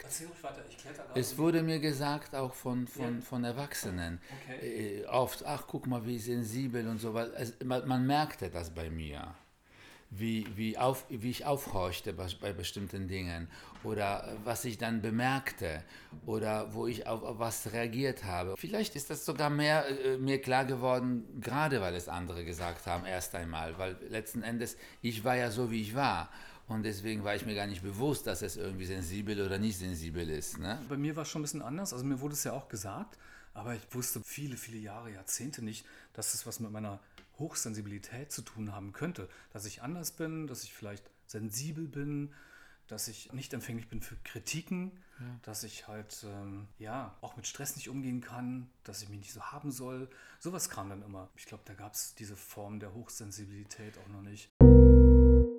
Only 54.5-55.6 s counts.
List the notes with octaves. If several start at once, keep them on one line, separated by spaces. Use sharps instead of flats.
C2 B3 A#4 B4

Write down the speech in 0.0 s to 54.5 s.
Erzähl ruhig weiter, ich kletter gerade. Es wurde mir gesagt, auch von, von, ja. von Erwachsenen, okay. äh, oft, ach guck mal, wie sensibel und so, weil es, man, man merkte das bei mir wie, wie, auf, wie ich aufhorchte bei, bei, bestimmten Dingen oder was ich dann bemerkte oder wo ich auf, auf was reagiert habe. Vielleicht ist das sogar mehr äh, mir klar geworden, gerade weil es andere gesagt haben, erst einmal, weil letzten Endes ich war ja so, wie ich war. Und deswegen war ich mir gar nicht bewusst, dass es irgendwie sensibel oder nicht sensibel ist. Ne? Bei mir war es schon ein bisschen anders. Also mir wurde es ja auch gesagt, aber ich wusste viele, viele Jahre, Jahrzehnte nicht, dass es was mit meiner Hochsensibilität zu tun haben könnte. Dass ich anders bin, dass ich vielleicht sensibel bin, dass ich nicht empfänglich bin für Kritiken, ja. dass ich halt ähm, ja auch mit Stress nicht umgehen kann, dass ich mich nicht so haben soll. Sowas kam dann immer. Ich glaube, da gab es diese Form der Hochsensibilität auch noch nicht.